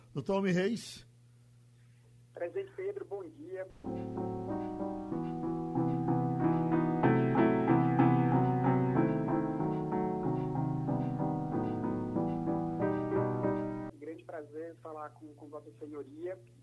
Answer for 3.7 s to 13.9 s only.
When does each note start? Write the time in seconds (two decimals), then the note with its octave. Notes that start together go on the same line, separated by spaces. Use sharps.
3.84 A2 F#3 C4
4.16 A2 F#3 C4
4.48 G3 D#4 F#4
4.80 G3 D#4 F#4
5.12 E3 B3 F#4
5.43 E3 B3 F#4
5.75 C3 E3 B3
6.08 C3 E3 B3
6.40 E3 B3 D#4 F#4
6.71 E3 B3 D#4 F#4
7.03 C3 F#3 A3 E4
7.35 C3 F#3 A3 E4
7.67 C3 E3 B3
7.99 C3 E3 B3
8.32 C3 F#3 B3
8.64 C3 F#3 B3
8.95 D#3 A3 C4 E4
9.28 D#3 A3 C4 E4
9.59 D#3 F#3 A3
9.92 D#3 F#3 A3
10.23 C3 D#3 F#3
10.55 C3 D#3 F#3
10.87 C3 D#3 G3 B3
11.19 C3 D#3 G3 B3
11.52 A2 F#3 B3 D#4
11.83 A2 F#3 B3 D#4
12.15 E3 G3 B3
12.47 E3 G3 B3
12.79 B2 G3 D#4 G4
13.11 B2 G3 D#4 G4
13.43 G3 D#4 G4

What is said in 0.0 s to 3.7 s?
Doutor Almi Reis. Presidente Pedro, bom dia.